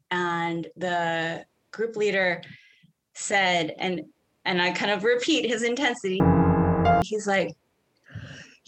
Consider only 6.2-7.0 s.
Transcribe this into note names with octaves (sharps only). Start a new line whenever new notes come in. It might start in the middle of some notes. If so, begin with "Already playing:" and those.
Already playing: F#1 F2 C#3 E3
F5